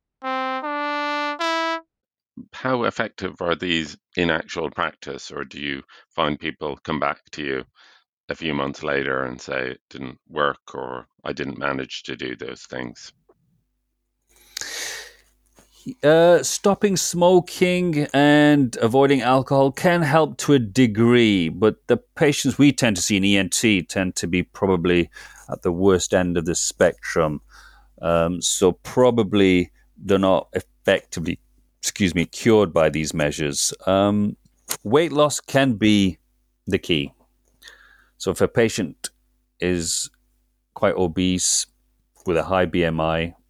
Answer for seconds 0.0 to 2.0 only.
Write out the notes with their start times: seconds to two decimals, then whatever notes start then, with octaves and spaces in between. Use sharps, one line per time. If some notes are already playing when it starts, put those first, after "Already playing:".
0.24 C4
0.63 D4
1.40 E4